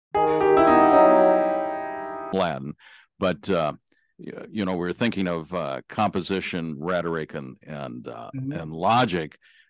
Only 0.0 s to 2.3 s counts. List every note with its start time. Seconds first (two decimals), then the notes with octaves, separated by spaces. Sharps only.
0.15 D#3 G#4
0.41 D#3 G4
0.57 E4
0.67 B3 D#4
0.93 F#3 D#4